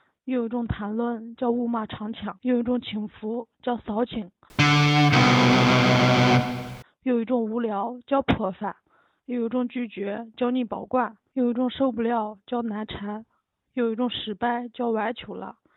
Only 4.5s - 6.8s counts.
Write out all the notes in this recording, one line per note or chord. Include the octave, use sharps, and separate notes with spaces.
D3
C2 B2